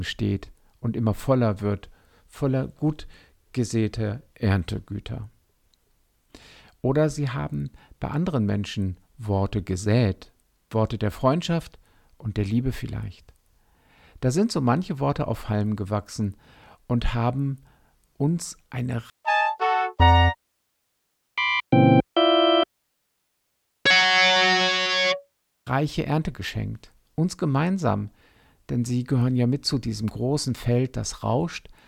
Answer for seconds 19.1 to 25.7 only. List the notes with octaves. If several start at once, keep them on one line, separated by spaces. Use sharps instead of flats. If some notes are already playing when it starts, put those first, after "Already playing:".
D#5 G#5 A5
F#4 A4
F2 D5 F#5 A#5
B5 C6 D6
A#2 C#3 E3 C4 G5
E4 F4 D5 E5 G6
C#5 F#5